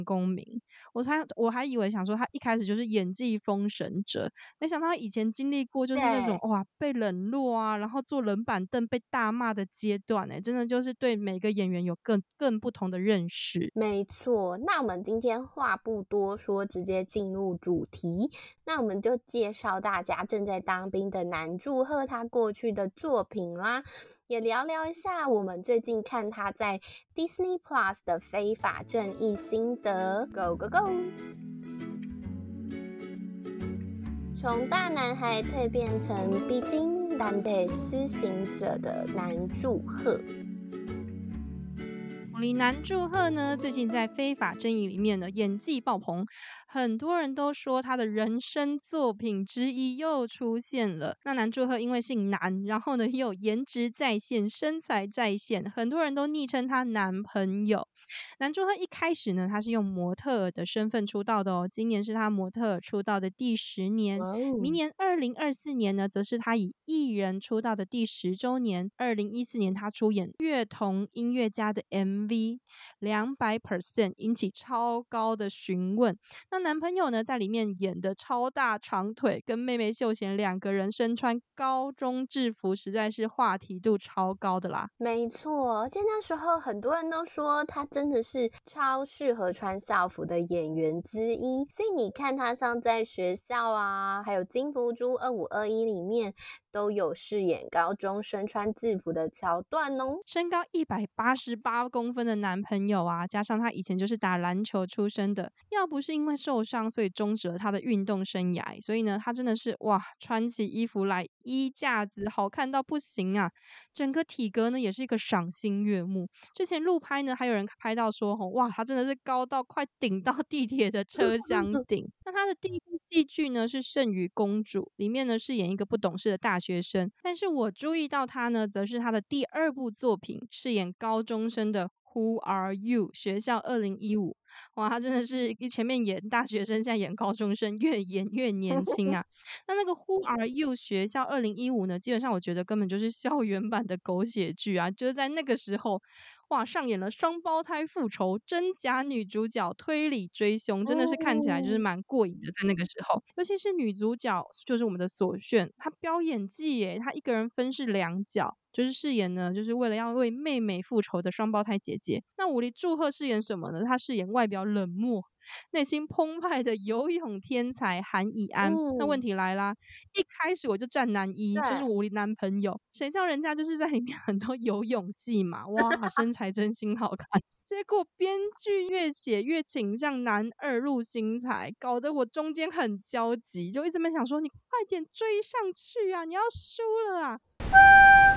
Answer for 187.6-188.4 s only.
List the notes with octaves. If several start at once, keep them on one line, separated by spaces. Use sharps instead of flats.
G5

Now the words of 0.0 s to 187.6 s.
公民，我才我还以为想说他一开始就是演技封神者，没想到他以前经历过就是那种哇被冷落啊，然后坐冷板凳被大骂的阶段，哎，真的就是对每个演员有更更不同的认识。没错，那我们今天话不多说，直接进入主题，那我们就介绍大家正在当兵的南柱赫他过去的作品啦。也聊聊一下我们最近看他在 Disney Plus 的非法正义心得，Go Go Go！从大男孩蜕变成必经但得施行者的南柱李南祝贺呢，最近在《非法争议》里面呢，演技爆棚，很多人都说他的人生作品之一又出现了。那南柱赫因为姓南，然后呢又颜值在线、身材在线，很多人都昵称他男朋友。南柱赫一开始呢，他是用模特的身份出道的哦，今年是他模特出道的第十年，明年二零二四年呢，则是他以艺人出道的第十周年。二零一四年，他出演乐童音乐家的 M。V 两百 percent 引起超高的询问。那男朋友呢，在里面演的超大长腿，跟妹妹秀贤两个人身穿高中制服，实在是话题度超高的啦。没错，而且那时候很多人都说他真的是超适合穿校服的演员之一。所以你看他像在学校啊，还有金福珠二五二一里面。都有饰演高中生穿制服的桥段哦。身高一百八十八公分的男朋友啊，加上他以前就是打篮球出身的，要不是因为受伤，所以终止了他的运动生涯。所以呢，他真的是哇，穿起衣服来衣架子好看到不行啊！整个体格呢，也是一个赏心悦目。之前路拍呢，还有人拍到说，吼哇，他真的是高到快顶到地铁的车厢 顶。那他的第一部戏剧呢，是《圣女公主》，里面呢饰演一个不懂事的大学生，但是我注意到他呢，则是他的第二部作品，饰演高中生的《Who Are You》学校二零一五。哇，他真的是一前面演大学生，现在演高中生，越演越年轻啊！那那个《Who Are You》学校二零一五呢，基本上我觉得根本就是校园版的狗血剧啊，就是在那个时候。哇，上演了双胞胎复仇、真假女主角推理追凶，真的是看起来就是蛮过瘾的。在那个时候，尤其是女主角就是我们的索炫，她飙演技耶，她一个人分饰两角。就是饰演呢，就是为了要为妹妹复仇的双胞胎姐姐。那武利祝贺饰演什么呢？她饰演外表冷漠。内心澎湃的游泳天才韩以安，嗯、那问题来啦，一开始我就站男一，就是我的男朋友，谁叫人家就是在里面很多游泳戏嘛，哇，身材真心好看。结果编剧越写越倾向男二入新材，搞得我中间很焦急，就一直没想说你快点追上去啊，你要输了啊。